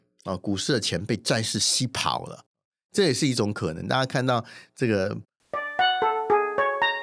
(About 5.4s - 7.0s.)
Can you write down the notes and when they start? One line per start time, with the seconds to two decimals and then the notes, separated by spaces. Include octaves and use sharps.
5.54 D5
5.79 F#5
6.02 A4
6.30 G#4
6.58 C#5
6.82 A#5